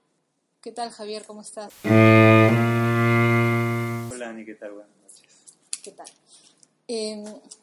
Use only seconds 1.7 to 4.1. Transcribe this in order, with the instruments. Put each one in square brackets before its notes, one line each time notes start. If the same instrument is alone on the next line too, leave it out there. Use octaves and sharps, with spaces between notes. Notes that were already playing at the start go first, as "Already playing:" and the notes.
[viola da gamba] A2
A#2